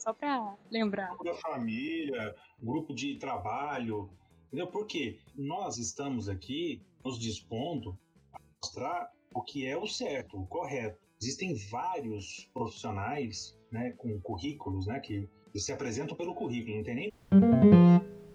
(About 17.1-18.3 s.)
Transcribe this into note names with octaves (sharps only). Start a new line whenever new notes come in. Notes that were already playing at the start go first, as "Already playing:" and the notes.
G3
A#3
C3
G#3
F3